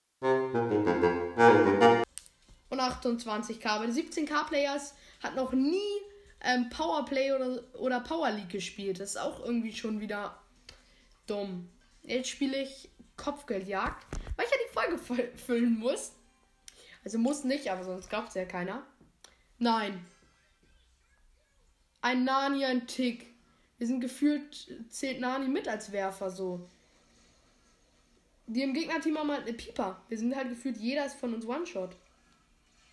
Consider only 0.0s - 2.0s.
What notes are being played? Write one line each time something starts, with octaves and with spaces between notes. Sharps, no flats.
C3
A#2
G#2
F2
F2
A#2
G#2
G2
A#2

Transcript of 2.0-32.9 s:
und 28k. Aber der 17k-Players hat noch nie ähm, Powerplay oder, oder Power League gespielt. Das ist auch irgendwie schon wieder dumm. Jetzt spiele ich Kopfgeldjagd, weil ich ja die Folge füllen muss. Also muss nicht, aber sonst glaubt es ja keiner. Nein, ein Nani, ein Tick. Wir sind gefühlt, zählt Nani mit als Werfer so. Die im Gegnerteam haben halt eine Pieper. Wir sind halt gefühlt, jeder ist von uns One-Shot.